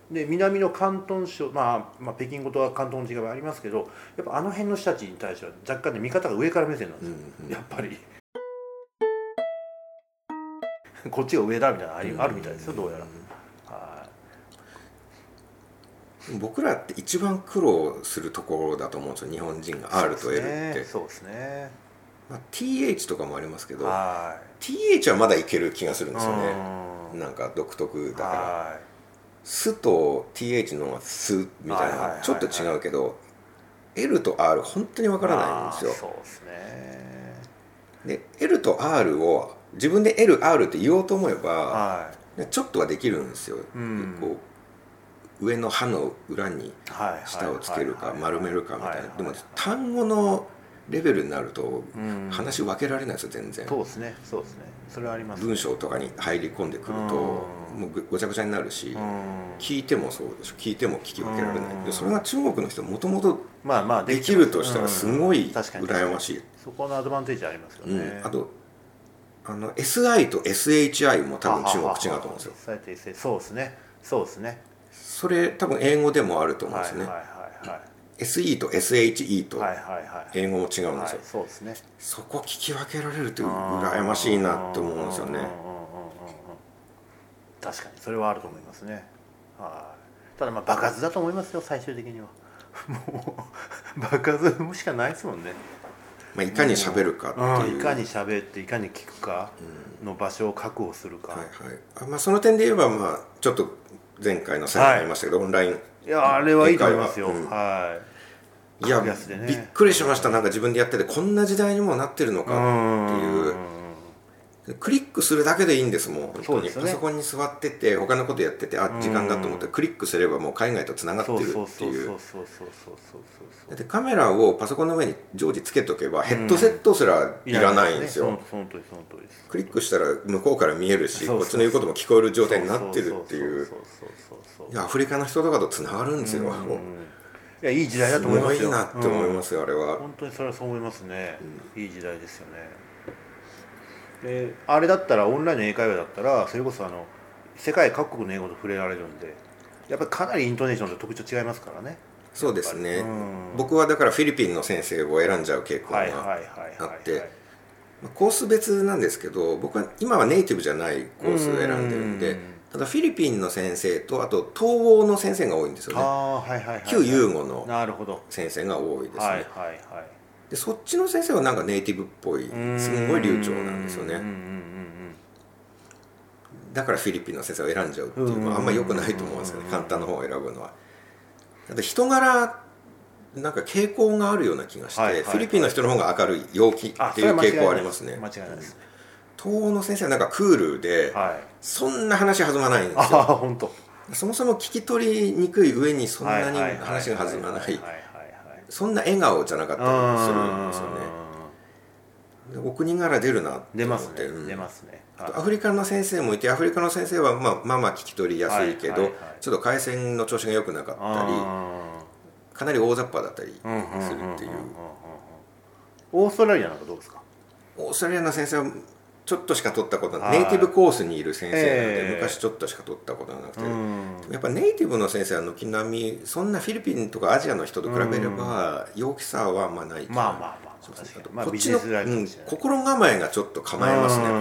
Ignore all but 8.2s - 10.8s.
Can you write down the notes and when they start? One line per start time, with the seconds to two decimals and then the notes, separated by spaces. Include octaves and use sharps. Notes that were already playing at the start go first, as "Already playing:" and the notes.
8.35 B4
9.01 A4
9.38 E5
10.29 D#4
10.62 E5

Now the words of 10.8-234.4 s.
こっちが上だみたいなのあるみたいですよどうやら、はい。僕らって一番苦労するところだと思うんですよ日本人が R と L って。そうですね まあ、TH とかもありますけど TH はまだいける気がするんですよねなんか独特だから「す」と TH の「す」みたいなちょっと違うけど L と R 本当にわからないんですよ。そうですね。で L と R を自分で LR って言おうと思えば、はい、ちょっとはできるんですよ、うん、こ う上の歯の裏に舌をつけるか丸めるかみたいな。でも単語のレベルになると話分けられないですよ全然。そうですね。そうですね。それはあります、ね、文章とかに入り込んでくるともうごちゃごちゃになるし聞いてもそうでしょ。聞いても聞き分けられない。でそれが中国の人もともとできるとしたらす。ごい羨ましい。そこのアドバンテージありますよね、うん、あと あの SI と SHI も多分中国違うと思うんですよ。そうですね。そうですね。それ多分英語でもあると思うんですね、はいはいは いはい SE と SHE と 英語も違うんですよ、はいそうですね。そこ聞き分けられると羨ましいなって思うんですよね。確かにそれはあると思いますね。はい。ただまあ爆発だと思いますよ最終的には。もう爆発もしかないですもんね。まあ、いかに喋るかっていう、いかに喋っていかに聞くか。の場所を確保するか、はいはい。あまあ、その点で言えば、まあ、ちょっと前回の際にありましたけど、はい、オンラインいやあれはいいと思いますよ、うん、はい。いや、ね、びっくりしました。なんか自分でやっててこんな時代にもなってるのかっていうクリックするだけでいいんですもん。本当に、ね、パソコンに座ってて他のことやっててあ時間だと思ってクリックすればもう海外とつながってるっていう。だってカメラをパソコンの上に常時つけとけばヘッドセットすらいらないんですよ、クリックしたら向こうから見えるしこっちの言うことも聞こえる状態になってるっていう。アフリカの人とかとつながるんですよいやいい時代だと思いますよ。すごいなって思いますよ、あれは。本当にそれはそう思いますね、いい時代ですよねであれだったらオンラインの英会話だったらそれこそあの世界各国の英語と触れられるんでやっぱりかなりイントネーションと特徴違いますからね。そうですね、うん。僕はだからフィリピンの先生を選んじゃう傾向があってコース別なんですけど僕は今はネイティブじゃないコースを選んでるんでうんただフィリピンの先生とあと東欧の先生が多いんですよね。ああはいはいはい旧ユーゴの先生が多いですね、はいはいはいでそっちの先生はなんかネイティブっぽいすんごい流暢なんですよね。だからフィリピンの先生を選んじゃうっていうのはあんま良くないと思うんですよね。簡単な方を選ぶのは。だって人柄なんか傾向があるような気がして、はいはいはい。フィリピンの人の方が明るい陽気あっていう傾向ありますね。間違いないです。ね東欧の先生はなんかクールで、はい。そんな話弾まないんですよ。そもそも聞き取りにくい上にそんなに話が弾まないそんな笑顔じゃなかったりするんですよね。でお国柄出るなって出ますね。出ますね。はい。アフリカの先生もいてアフリカの先生はまあまあまあ聞き取りやすいけど、はいはいはい。ちょっと回線の調子が良くなかったりあかなり大雑把だったりするっていう。オーストラリアなんかどうですか？オーストラリアの先生はちょっとしか取ったことネイティブコースにいる先生なので、ええ。昔ちょっとしか取ったことがなくて、うん。やっぱネイティブの先生は軒並みそんなフィリピンとかアジアの人と比べれば陽気さはまないまあまあまあそうですねこっちの、うん心構えがちょっと構えますねうん。